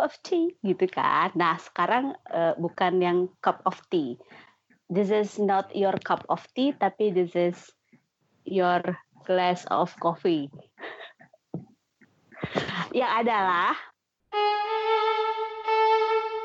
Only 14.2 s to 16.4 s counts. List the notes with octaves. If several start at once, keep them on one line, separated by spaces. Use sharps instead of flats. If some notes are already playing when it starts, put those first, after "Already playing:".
G#4
A4
A4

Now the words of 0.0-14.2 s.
of tea, gitu kan. Nah sekarang eh, bukan yang cup of tea. This is not your cup of tea, tapi this is your glass of coffee. yang adalah